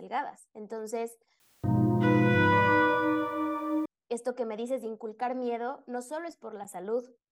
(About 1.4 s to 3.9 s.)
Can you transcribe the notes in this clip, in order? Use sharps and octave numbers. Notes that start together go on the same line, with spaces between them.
G#2 B2 F3 D#4
B4
D5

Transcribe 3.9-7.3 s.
esto que me dices de inculcar miedo, no solo es por la salud,